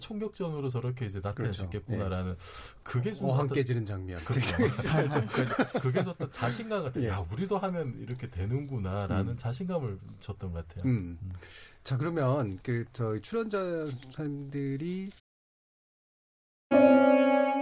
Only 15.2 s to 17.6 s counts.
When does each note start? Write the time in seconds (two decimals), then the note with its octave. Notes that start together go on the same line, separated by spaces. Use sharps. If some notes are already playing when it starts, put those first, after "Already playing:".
16.72 C4 C#4 D5